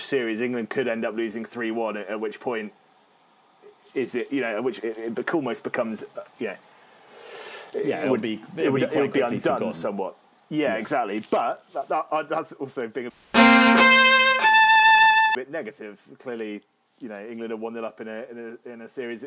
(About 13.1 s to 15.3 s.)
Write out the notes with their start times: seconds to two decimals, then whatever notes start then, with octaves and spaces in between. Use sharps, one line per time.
13.34 A#3 C4
13.76 C5
14.41 A5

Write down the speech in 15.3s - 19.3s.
bit negative clearly you know England are one nil up in a, in a in a series